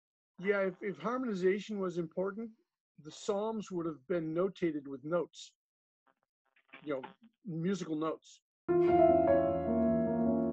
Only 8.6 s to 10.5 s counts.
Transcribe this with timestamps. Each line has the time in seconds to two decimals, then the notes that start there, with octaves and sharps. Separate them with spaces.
8.68 E3 F4
8.88 E2 F5
8.99 E5
9.09 C#4
9.27 C#4 C#5
9.48 E2
9.67 A#3
9.88 E2
10.07 A#3
10.26 C#4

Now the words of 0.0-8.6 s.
yeah if, if harmonization was important the psalms would have been notated with notes you know musical notes